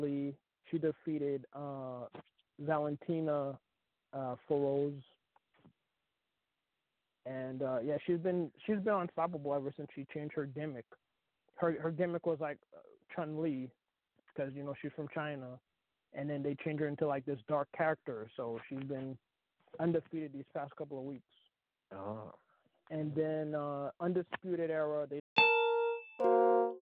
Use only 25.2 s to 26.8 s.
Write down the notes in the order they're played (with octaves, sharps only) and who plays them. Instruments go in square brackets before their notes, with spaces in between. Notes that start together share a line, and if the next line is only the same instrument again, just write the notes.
[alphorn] A#4 [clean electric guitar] A5
[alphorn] A#3 [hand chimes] F#4 C5